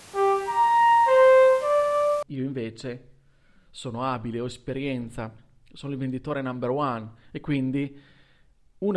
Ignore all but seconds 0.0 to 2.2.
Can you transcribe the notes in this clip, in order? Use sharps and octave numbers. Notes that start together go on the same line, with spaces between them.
G4
A#5
C5
D5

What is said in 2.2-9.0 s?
io invece sono abile, ho esperienza, sono il venditore number one e quindi un